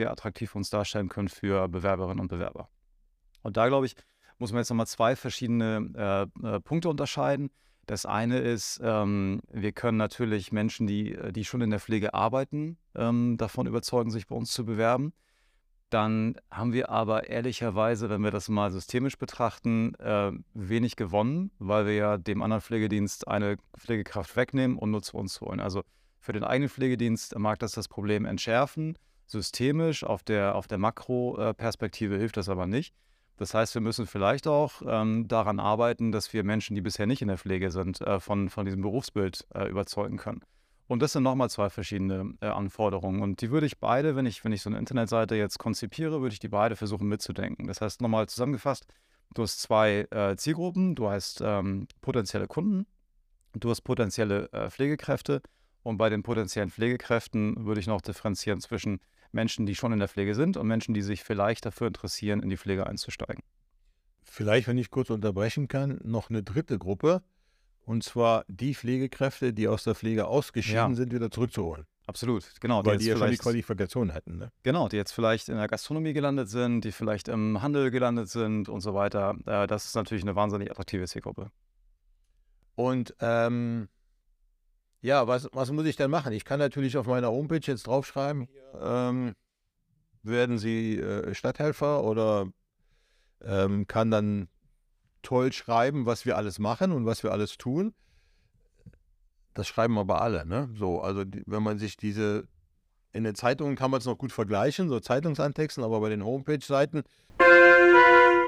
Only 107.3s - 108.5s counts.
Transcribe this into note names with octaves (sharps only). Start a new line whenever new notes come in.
F4 C5
B4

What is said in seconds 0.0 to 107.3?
wir attraktiv uns darstellen können für Bewerberinnen und Bewerber. Und da, glaube ich, muss man jetzt nochmal zwei verschiedene äh, äh, Punkte unterscheiden. Das eine ist, ähm, wir können natürlich Menschen, die, die schon in der Pflege arbeiten, ähm, davon überzeugen, sich bei uns zu bewerben. Dann haben wir aber ehrlicherweise, wenn wir das mal systemisch betrachten, äh, wenig gewonnen, weil wir ja dem anderen Pflegedienst eine Pflegekraft wegnehmen und nur zu uns holen. Also für den eigenen Pflegedienst mag das das Problem entschärfen. Systemisch auf der, auf der Makroperspektive hilft das aber nicht. Das heißt, wir müssen vielleicht auch ähm, daran arbeiten, dass wir Menschen, die bisher nicht in der Pflege sind, äh, von, von diesem Berufsbild äh, überzeugen können. Und das sind nochmal zwei verschiedene äh, Anforderungen. Und die würde ich beide, wenn ich, wenn ich so eine Internetseite jetzt konzipiere, würde ich die beide versuchen mitzudenken. Das heißt, nochmal zusammengefasst, du hast zwei äh, Zielgruppen, du hast ähm, potenzielle Kunden, du hast potenzielle äh, Pflegekräfte. Und bei den potenziellen Pflegekräften würde ich noch differenzieren zwischen Menschen, die schon in der Pflege sind und Menschen, die sich vielleicht dafür interessieren, in die Pflege einzusteigen. Vielleicht, wenn ich kurz unterbrechen kann, noch eine dritte Gruppe, und zwar die Pflegekräfte, die aus der Pflege ausgeschieden ja. sind, wieder zurückzuholen. Absolut, genau. Weil die, die ja schon die Qualifikation hätten. Ne? Genau, die jetzt vielleicht in der Gastronomie gelandet sind, die vielleicht im Handel gelandet sind und so weiter. Äh, das ist natürlich eine wahnsinnig attraktive Zielgruppe. Und ähm, ja, was, was muss ich denn machen? Ich kann natürlich auf meiner Homepage jetzt draufschreiben, ähm, werden Sie äh, Stadthelfer oder ähm, kann dann toll schreiben, was wir alles machen und was wir alles tun. Das schreiben aber alle, ne? So, also wenn man sich diese, in den Zeitungen kann man es noch gut vergleichen, so Zeitungsantexten, aber bei den Homepage-Seiten,